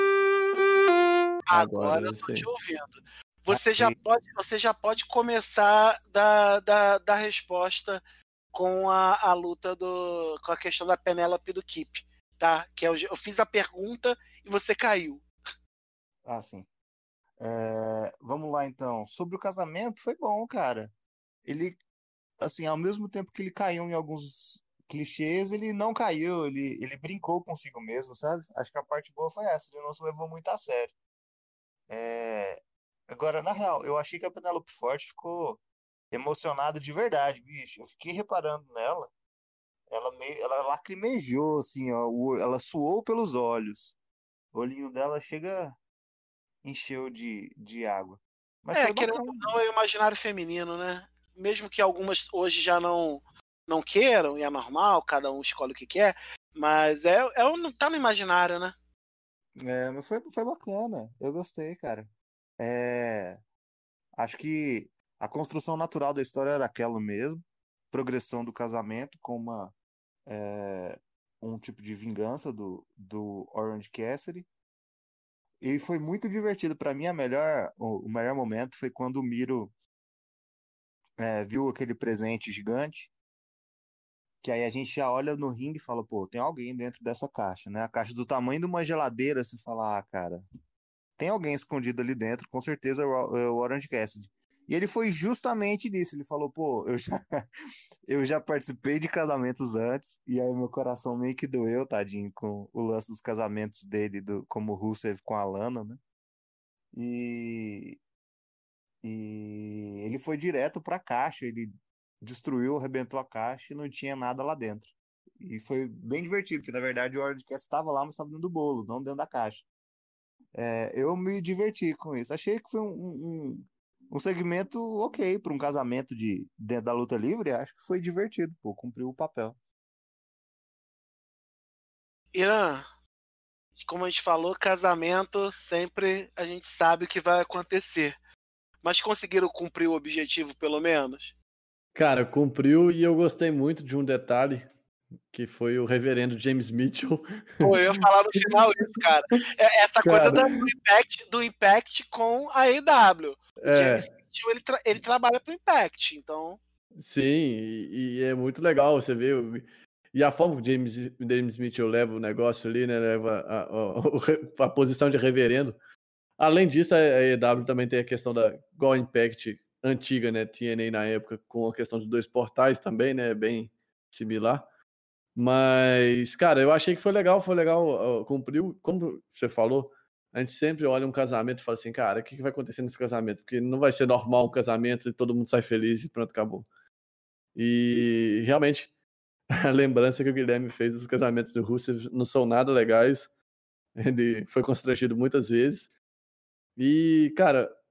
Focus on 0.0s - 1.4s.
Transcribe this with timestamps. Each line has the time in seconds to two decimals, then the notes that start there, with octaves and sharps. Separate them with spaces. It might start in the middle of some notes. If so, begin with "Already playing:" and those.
Already playing: G4
0.55 G4
0.87 F4